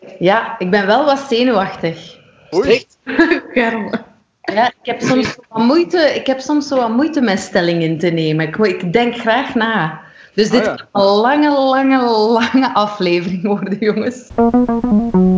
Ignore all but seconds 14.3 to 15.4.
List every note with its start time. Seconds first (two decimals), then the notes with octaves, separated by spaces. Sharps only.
14.38 A#3
14.54 B3
14.69 A#3
14.84 B3
14.91 G#3
14.99 A#3
15.14 F#3